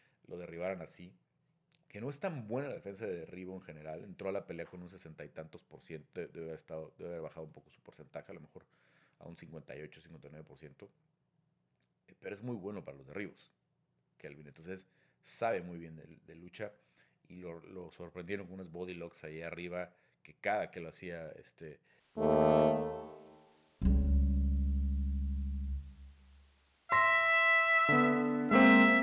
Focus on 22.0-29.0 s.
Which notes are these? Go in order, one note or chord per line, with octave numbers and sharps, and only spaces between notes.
D#2 A3
C#2 G3
E5 C6 A#6
D3 B3
G#3 A#3 C4 E5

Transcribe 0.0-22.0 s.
lo derribaran así. Que no es tan buena la defensa de derribo en general. Entró a la pelea con un sesenta y tantos por ciento. Debe haber, estado, debe haber bajado un poco su porcentaje, a lo mejor a un 58, 59 por ciento. Eh, pero es muy bueno para los derribos, Kelvin. Entonces, sabe muy bien de, lucha y lo, sorprendieron con unos body locks ahí arriba que cada que lo hacía este